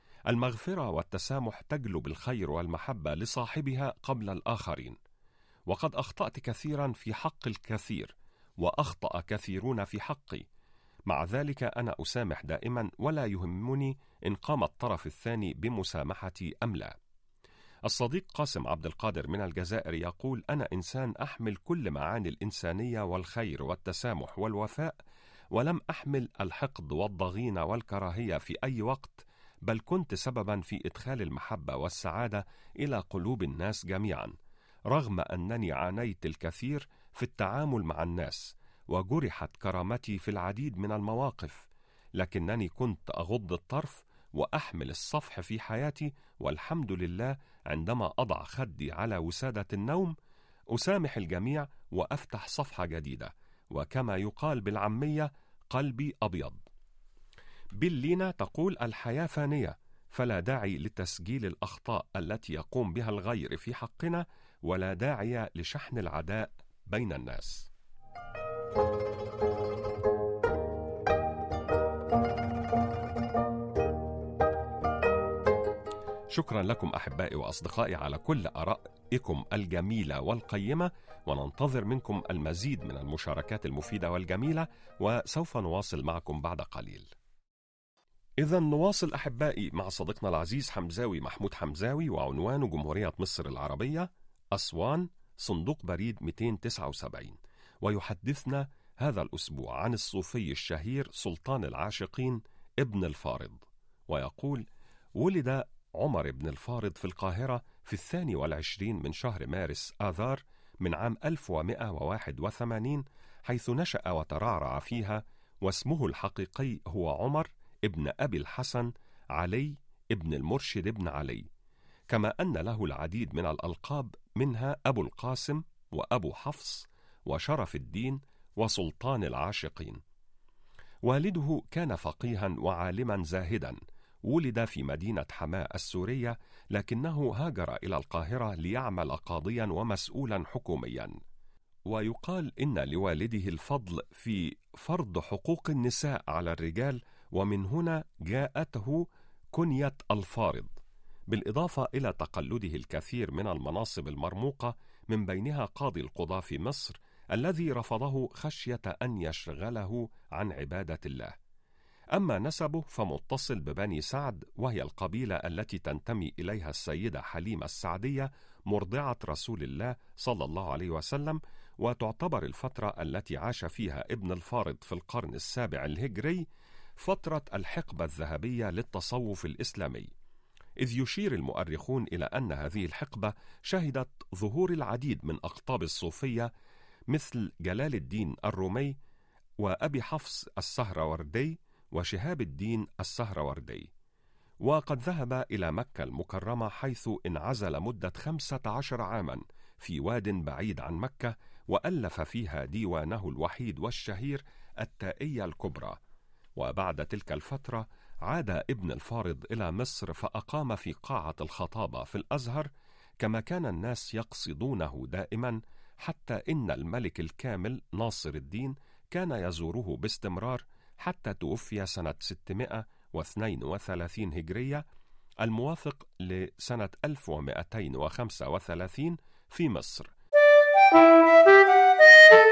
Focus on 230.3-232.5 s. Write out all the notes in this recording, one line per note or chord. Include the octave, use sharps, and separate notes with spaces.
D5
G5
E4
E5
G4
F#5
D#5
A4